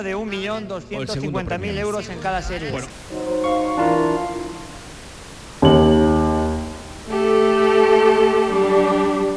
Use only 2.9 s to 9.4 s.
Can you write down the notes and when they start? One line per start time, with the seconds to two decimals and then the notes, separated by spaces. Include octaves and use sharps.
3.11 F#3 D#4 C5
3.44 F5 C#6
3.77 E3 D4 F4 A#4
5.62 D#2 F#7
7.08 A3 G4 A4
8.50 F#3 G3 D4 G4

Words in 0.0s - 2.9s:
de O el segundo 1.250.000 premio. euros en cada serie. Bueno,